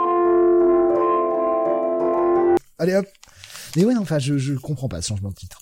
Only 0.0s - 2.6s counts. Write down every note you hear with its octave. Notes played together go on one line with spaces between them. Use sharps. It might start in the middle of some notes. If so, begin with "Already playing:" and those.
Already playing: B3 F4 A4
A3
C4 E4
D5
A3 C5
C4 E4
F3 D5
E5
A3 C4 F4 B4
A4 B4
F3 G4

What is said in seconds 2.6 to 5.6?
allez hop. Mais ouais, enfin, je je comprends pas ce changement de titre.